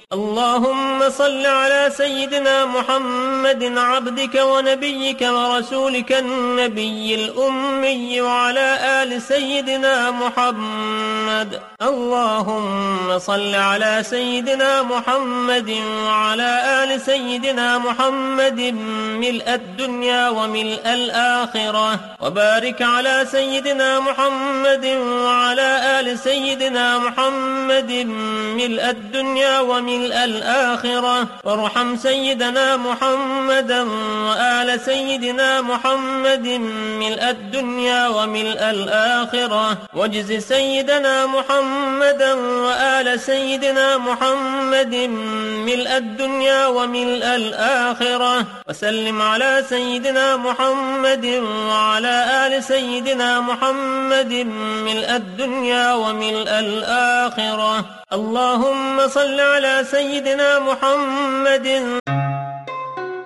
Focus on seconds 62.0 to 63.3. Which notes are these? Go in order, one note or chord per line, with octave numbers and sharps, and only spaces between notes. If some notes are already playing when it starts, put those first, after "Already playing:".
C#3
C5
F#4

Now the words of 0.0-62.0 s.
اللهم صل على سيدنا محمد عبدك ونبيك ورسولك النبي الأمي وعلى آل سيدنا محمد. اللهم صل على سيدنا محمد وعلى آل سيدنا محمد ملء الدنيا وملء الآخرة. وبارك على سيدنا محمد وعلى آل سيدنا محمد ملء الدنيا وملء الآخرة. وارحم سيدنا محمدا وآل سيدنا محمد ملء الدنيا وملء الآخرة. واجز سيدنا محمدا وآل سيدنا محمد ملء الدنيا وملء الآخرة. وسلم على سيدنا محمد وعلى آل سيدنا محمد ملء الدنيا وملء الآخرة. اللهم صل على سيدنا محمد